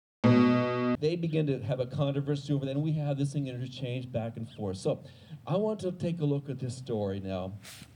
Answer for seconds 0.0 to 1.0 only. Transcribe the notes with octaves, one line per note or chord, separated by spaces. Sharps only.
B2